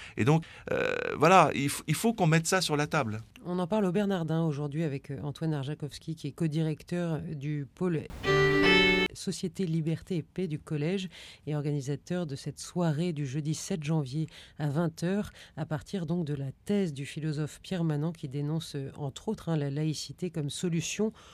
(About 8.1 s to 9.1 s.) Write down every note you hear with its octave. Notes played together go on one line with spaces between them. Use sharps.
D3 D4 G4
F#3 A4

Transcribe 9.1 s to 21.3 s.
Société, Liberté et Paix du Collège et organisateur de cette soirée du jeudi 7 janvier à 20h, à partir donc de la thèse du philosophe Pierre Manant qui dénonce euh, entre autres hein, la laïcité comme solution